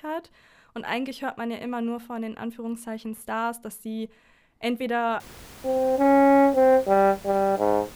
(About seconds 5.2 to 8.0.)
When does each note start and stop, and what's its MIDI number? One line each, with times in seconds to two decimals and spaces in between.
5.64 5.96 60
5.98 6.49 61
6.54 6.77 60
6.87 7.11 55
7.25 7.55 55
7.58 7.80 44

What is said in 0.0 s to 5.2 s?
hat. Und eigentlich hört man ja immer nur von den Anführungszeichen Stars, dass sie entweder